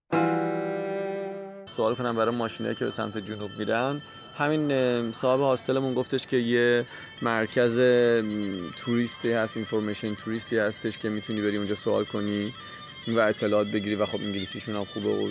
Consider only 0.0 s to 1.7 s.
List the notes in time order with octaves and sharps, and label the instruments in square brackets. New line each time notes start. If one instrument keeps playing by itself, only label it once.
[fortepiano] E3 [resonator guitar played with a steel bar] F3 F4 F#4 [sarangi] G3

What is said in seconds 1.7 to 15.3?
سوال کنم برای ماشینایی که به سمت جنوب میرن همین صاحب هاستلمون گفتش که یه مرکز توریستی هست اینفورمیشن توریستی هستش که می‌تونی بری اونجا سوال کنی و اطلاعات بگیری و خب انگلیسیشون هم خوبه و